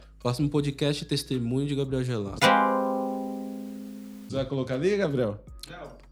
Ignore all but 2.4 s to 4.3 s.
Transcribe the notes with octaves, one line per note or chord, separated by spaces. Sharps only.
G#3 C4 G4 B4 F5